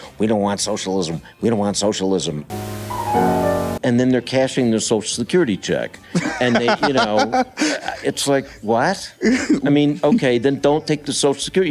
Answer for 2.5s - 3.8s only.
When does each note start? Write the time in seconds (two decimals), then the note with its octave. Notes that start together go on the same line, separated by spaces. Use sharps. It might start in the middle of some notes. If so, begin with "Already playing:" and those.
Already playing: G#2 F#3 F4 F#5
2.90 B5
2.98 A#5
3.06 G#5
3.14 F#1 F#2 F3 A#3 F#5
3.28 D#5
3.42 D5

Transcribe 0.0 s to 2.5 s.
we don't want socialism, we don't want socialism.